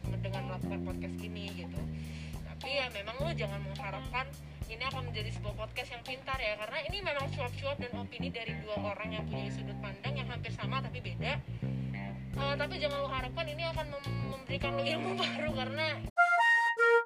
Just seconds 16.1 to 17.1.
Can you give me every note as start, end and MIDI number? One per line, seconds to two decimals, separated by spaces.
16.18 16.39 77
16.40 16.69 82
16.79 16.97 70